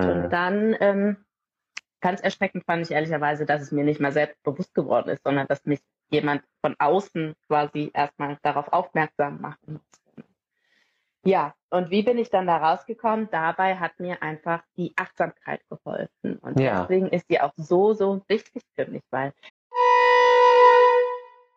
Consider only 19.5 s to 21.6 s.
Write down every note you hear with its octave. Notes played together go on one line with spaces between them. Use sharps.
B4 A#5 B5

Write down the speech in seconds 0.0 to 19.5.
Mhm. Und dann, ähm, ganz erschreckend fand ich ehrlicherweise, dass es mir nicht mal selbst bewusst geworden ist, sondern dass mich jemand von außen quasi erstmal darauf aufmerksam macht. Ja, und wie bin ich dann da rausgekommen? Dabei hat mir einfach die Achtsamkeit geholfen. Und ja. deswegen ist die auch so, so wichtig für mich, weil